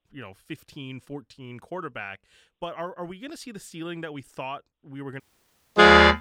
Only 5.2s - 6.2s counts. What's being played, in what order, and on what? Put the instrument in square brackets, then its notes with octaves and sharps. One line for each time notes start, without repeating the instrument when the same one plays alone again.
[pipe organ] D#2 D5 F5 [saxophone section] F3 G#3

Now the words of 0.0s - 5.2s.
you know 15 14 quarterback but are, are we going to see the ceiling that we thought we were going